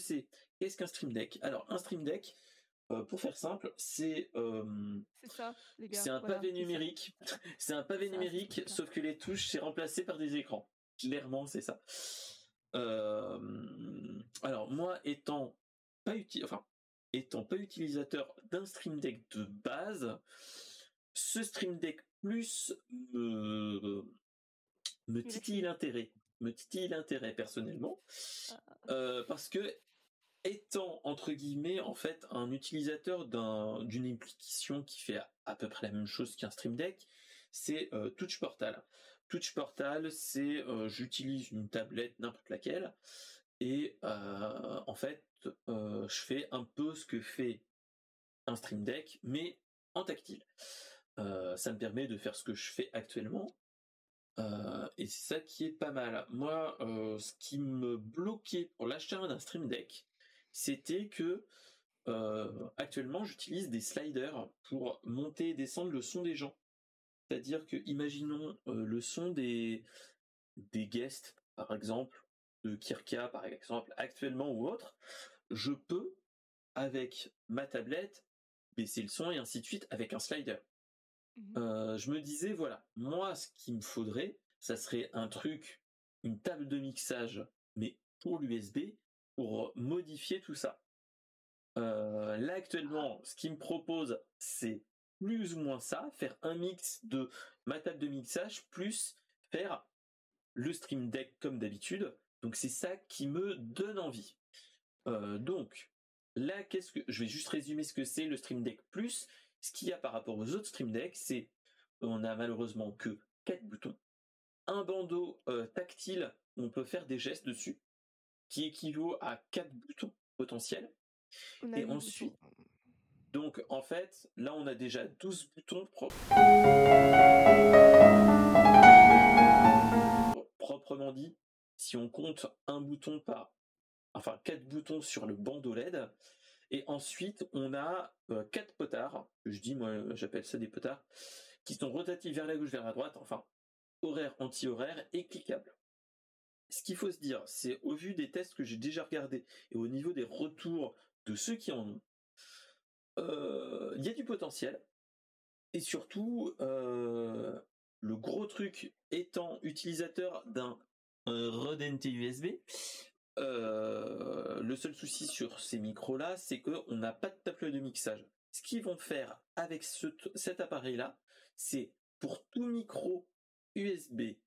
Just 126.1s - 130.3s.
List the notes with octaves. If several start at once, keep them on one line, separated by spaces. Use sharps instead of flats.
G5
G#3 F#5
C#3 F5
F5
C#4 E5
F#5
C#4 F5
G#3 E5
C#4 D#5
D#5
G#2 E5
D4
G#2 E5
G#5
G5
A#3 F#5
A#3 G#5
A#3 G#5
A2 A5
A#3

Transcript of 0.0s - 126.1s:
c'est? Qu'est-ce qu'un Stream Deck? Alors, un Stream Deck, euh, pour faire simple, c'est euh, c'est un pavé numérique. c'est un pavé numérique, sauf que les touches c'est remplacé par des écrans. Clairement, c'est ça. Euh, alors moi, étant pas utile, enfin étant pas utilisateur d'un Stream Deck de base, ce Stream Deck Plus me, me titille l'intérêt, me titille l'intérêt personnellement, ah. parce que étant entre guillemets en fait un utilisateur d'une application qui fait à, peu près la même chose qu'un Stream Deck, c'est euh, Touch Portal. Touch Portal, c'est euh, j'utilise une tablette n'importe laquelle et euh, en fait je fais un peu ce que fait un Stream Deck mais en tactile. ça me permet de faire ce que je fais actuellement. et c'est ça qui est pas mal. Moi, ce qui me bloquait pour l'achat d'un Stream Deck, c'était que euh, actuellement j'utilise des sliders pour monter et descendre le son des gens. C'est-à-dire que imaginons euh, le son des des guests, par exemple, de Kirka par exemple, actuellement ou autre, je peux avec ma tablette baisser le son et ainsi de suite avec un slider. Mmh euh, je me disais voilà, moi ce qu'il me faudrait, ça serait un truc, une table de mixage, mais pour l'USB pour modifier tout ça. Euh, là actuellement, ce qu'il me propose, c'est plus ou moins ça, faire un mix de ma table de mixage plus faire le stream deck comme d'habitude. Donc c'est ça qui me donne envie. Euh, donc là, qu'est-ce que je vais juste résumer ce que c'est le stream deck plus. Ce qu'il y a par rapport aux autres stream decks, c'est on a malheureusement que quatre boutons, un bandeau euh, tactile, on peut faire des gestes dessus qui équivaut à quatre boutons potentiels. et ensuite, donc en fait, là on a déjà 12 boutons